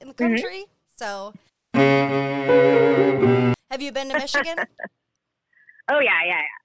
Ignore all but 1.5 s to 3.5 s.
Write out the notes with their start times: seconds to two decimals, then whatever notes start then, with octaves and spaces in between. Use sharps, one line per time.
1.74 C#3
2.11 C#3
2.49 B4
2.73 A#4
2.97 G4
3.22 B2 G4